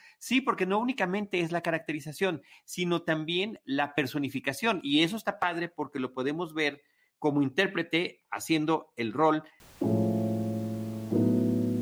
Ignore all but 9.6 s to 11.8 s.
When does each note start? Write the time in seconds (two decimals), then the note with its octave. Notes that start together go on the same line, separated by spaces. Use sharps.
9.81 A2 F3 G#3 C#4 E4
11.11 A2 F#3 B3 D#4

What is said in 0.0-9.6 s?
Sí, porque no únicamente es la caracterización, sino también la personificación. Y eso está padre porque lo podemos ver como intérprete haciendo el rol